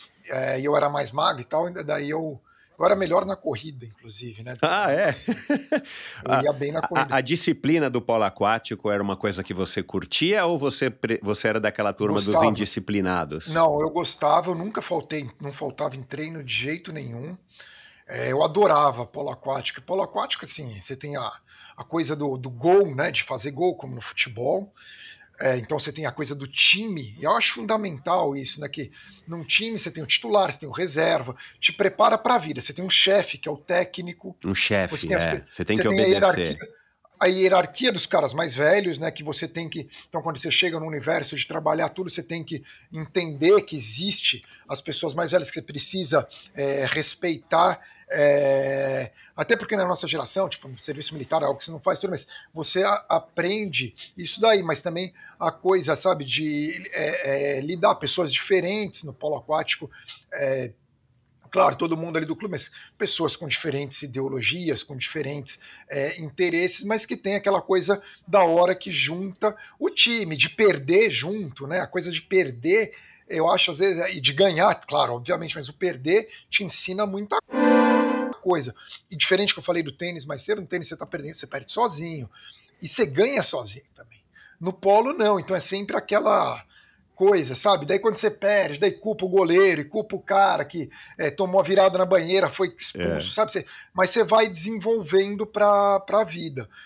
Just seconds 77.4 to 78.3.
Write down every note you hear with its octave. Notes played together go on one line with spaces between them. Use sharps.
A#3 C4 D4 B4 C5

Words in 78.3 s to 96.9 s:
coisa. E diferente que eu falei do tênis mais cedo, no tênis você tá perdendo, você perde sozinho. E você ganha sozinho também. No polo, não. Então é sempre aquela coisa, sabe? Daí quando você perde, daí culpa o goleiro e culpa o cara que é, tomou a virada na banheira, foi expulso, sabe? Você- mas você vai desenvolvendo para a vida.